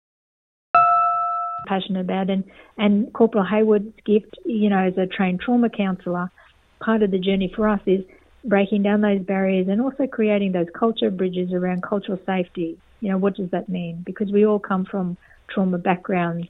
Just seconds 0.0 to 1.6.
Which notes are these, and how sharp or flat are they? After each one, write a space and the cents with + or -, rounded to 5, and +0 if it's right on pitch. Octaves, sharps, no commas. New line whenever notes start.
F5 +0 E6 +0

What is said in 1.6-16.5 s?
passionate about, and and Corporal Hayward's gift, you know, as a trained trauma counsellor, part of the journey for us is breaking down those barriers and also creating those culture bridges around cultural safety. You know, what does that mean? Because we all come from trauma backgrounds,